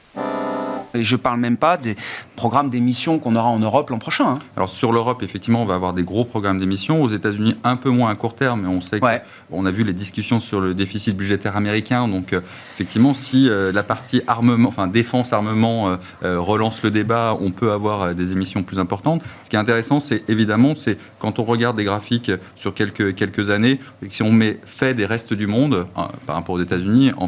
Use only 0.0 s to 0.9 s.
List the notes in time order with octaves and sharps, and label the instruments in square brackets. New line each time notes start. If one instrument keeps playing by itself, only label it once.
[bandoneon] C3 G3 G#3 B3 C4 D4